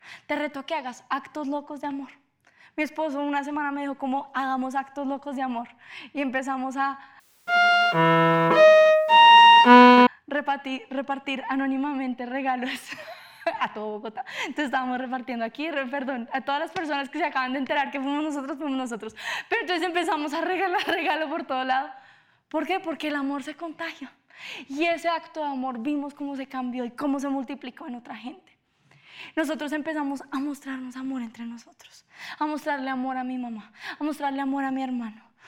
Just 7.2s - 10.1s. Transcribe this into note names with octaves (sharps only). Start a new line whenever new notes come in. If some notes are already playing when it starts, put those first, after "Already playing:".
F5
E3
D#5
A#5
B3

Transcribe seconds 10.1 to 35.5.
repartir, repartir anónimamente regalos a todo Bogotá. Entonces estábamos repartiendo aquí, perdón, a todas las personas que se acaban de enterar que fuimos nosotros, fuimos nosotros. Pero entonces empezamos a regalar regalo por todo lado. ¿Por qué? Porque el amor se contagia. Y ese acto de amor vimos cómo se cambió y cómo se multiplicó en otra gente. Nosotros empezamos a mostrarnos amor entre nosotros, a mostrarle amor a mi mamá, a mostrarle amor a mi hermano.